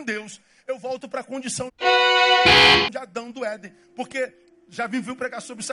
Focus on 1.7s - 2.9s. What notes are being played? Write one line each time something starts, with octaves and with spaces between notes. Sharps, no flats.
F#4 B4
F4 G#4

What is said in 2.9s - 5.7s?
de Adão do Éden, porque já vim vir pregar sobre isso